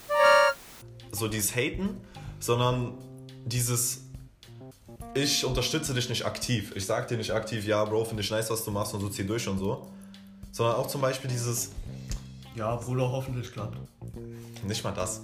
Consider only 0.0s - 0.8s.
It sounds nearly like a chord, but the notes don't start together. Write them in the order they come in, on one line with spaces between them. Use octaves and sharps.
D5 A#5 C#5 F6